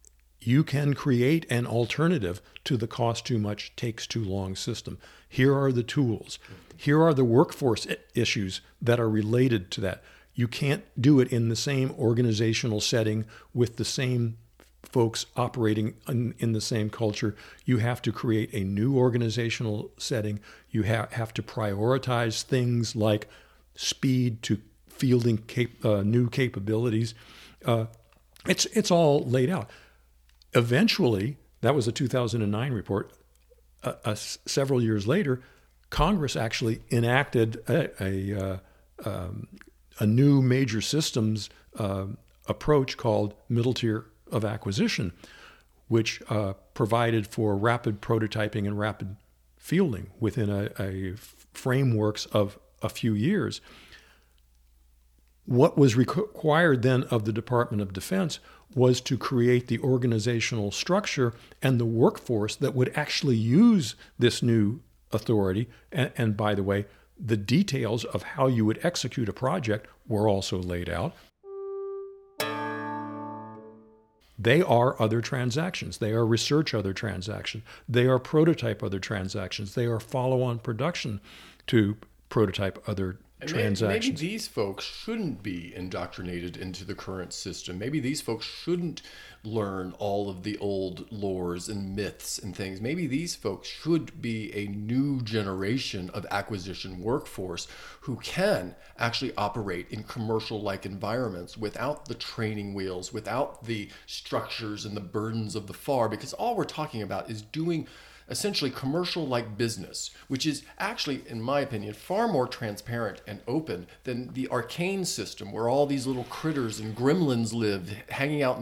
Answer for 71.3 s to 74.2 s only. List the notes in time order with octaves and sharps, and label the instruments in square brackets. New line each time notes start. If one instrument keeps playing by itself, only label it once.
[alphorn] G4
[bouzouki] A2 [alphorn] D4